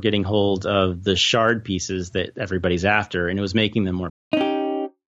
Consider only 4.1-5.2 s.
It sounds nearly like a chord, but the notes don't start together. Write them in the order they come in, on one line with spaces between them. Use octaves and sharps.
D#4 C#4 G4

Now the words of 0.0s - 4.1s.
getting hold of the shard pieces that everybody's after, and it was making them more